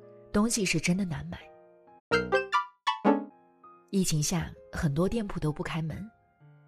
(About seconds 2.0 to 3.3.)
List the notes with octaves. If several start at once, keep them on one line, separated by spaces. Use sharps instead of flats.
B1 A#4 E6 F6 G6 C7
G4 C5 G6 E7
B5 D6 F6 A6
A5 B5 C#6 A6
G#3 B3 C#4 D4 A4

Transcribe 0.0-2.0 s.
东西是真的难买。